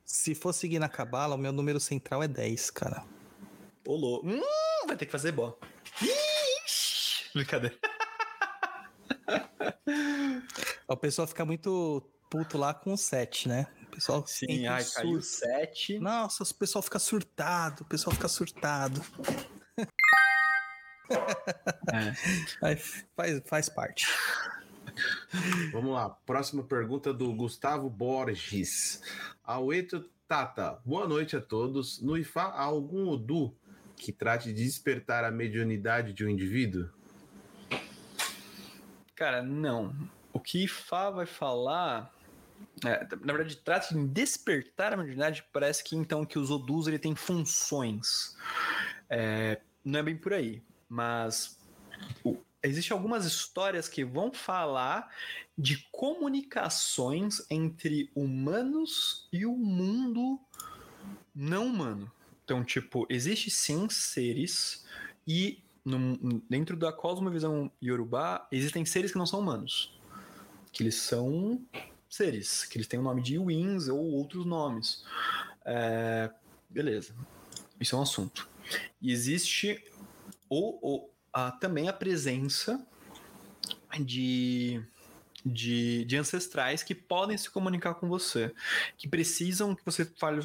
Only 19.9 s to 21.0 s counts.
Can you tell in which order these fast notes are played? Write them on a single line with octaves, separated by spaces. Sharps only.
C7 D#6 A#6 G5 G6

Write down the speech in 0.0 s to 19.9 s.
se, se for seguir na cabala, o meu número central é 10, cara. olô. Hum, vai ter que fazer bom. Ixi, brincadeira. O pessoal fica muito puto lá com o 7, né? O pessoal Sim, ai, caiu surto. 7. Nossa, o pessoal fica surtado, o pessoal fica surtado.